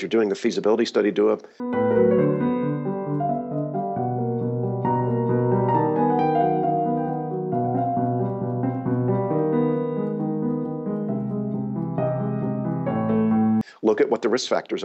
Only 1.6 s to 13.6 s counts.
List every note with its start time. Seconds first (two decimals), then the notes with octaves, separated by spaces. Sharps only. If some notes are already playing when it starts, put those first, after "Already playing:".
Already playing: B3
1.73 A2 B4
1.91 A#4
1.95 F#3 B4
2.11 C#5
2.18 D3 C5
2.40 B3
2.63 D3
2.85 G3
3.06 D3
3.20 F5
3.29 B3 E5
3.51 D3 D#5
3.74 G3 F5
3.96 B2 F#5
4.18 A#3
4.41 B2
4.63 G3
4.84 B2 A#5
5.07 A#3
5.29 B2
5.52 G3
5.69 A#5
5.74 D#3 A5
5.96 B3 G#5
6.10 F#5
6.19 D#3 G5
6.35 F5
6.41 F#3 F#5
6.63 D#3 F5
6.86 B3
6.97 G5
7.07 D#3 F#5
7.31 F#3
7.52 B2 F5
7.65 F#5
7.74 C4 F5
7.97 B2
8.19 G3
8.41 B2
8.63 C4
8.86 B2
9.08 G3
9.30 D#3
9.53 B3
9.75 D#3
9.97 G#3
10.19 D#3
10.42 B3
10.64 D#3
10.86 G#3
11.09 C3 E5
11.31 G#3
11.54 C3
11.76 E3
11.98 C3 D#5
12.20 G#3
12.42 C3
12.65 E3
12.86 A2 C#5
13.09 A3
13.31 A2